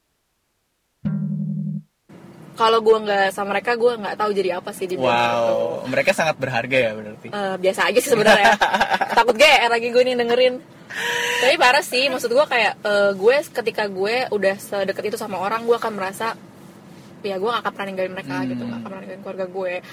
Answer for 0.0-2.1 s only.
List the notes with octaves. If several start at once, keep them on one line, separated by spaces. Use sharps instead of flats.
D#3 G3 G#3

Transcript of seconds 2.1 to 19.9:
kalau gue nggak sama mereka gue nggak tahu jadi apa sih di bem itu. wow mereka sangat berharga ya berarti. Eh, biasa aja sih sebenarnya. Takut GR lagi gue nih dengerin. Tapi parah sih maksud gue kayak eh, gue ketika gue udah sedekat itu sama orang gue akan merasa ya gue gak akan pernah ninggalin mereka Hmm. gitu gak akan pernah ninggalin keluarga gue